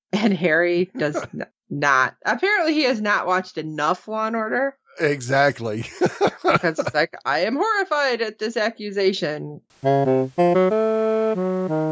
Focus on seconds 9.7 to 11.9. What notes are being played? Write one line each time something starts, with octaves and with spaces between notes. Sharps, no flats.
C#3
C3
F3
F#3
A3
F#3
D#3